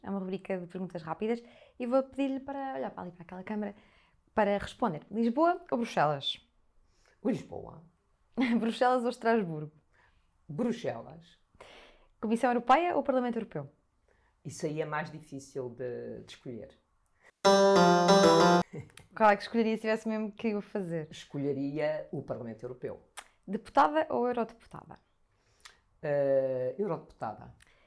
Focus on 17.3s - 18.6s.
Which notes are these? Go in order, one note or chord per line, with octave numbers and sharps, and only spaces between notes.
G3
F3
G3
E3
F3